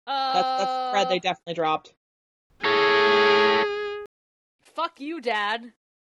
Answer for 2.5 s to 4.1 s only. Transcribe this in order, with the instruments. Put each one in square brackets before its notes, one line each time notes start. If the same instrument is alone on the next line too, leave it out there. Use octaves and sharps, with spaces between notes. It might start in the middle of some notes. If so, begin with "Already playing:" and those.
[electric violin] G#4 [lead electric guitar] A4 C#5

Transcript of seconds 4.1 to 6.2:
fuck you, Dad.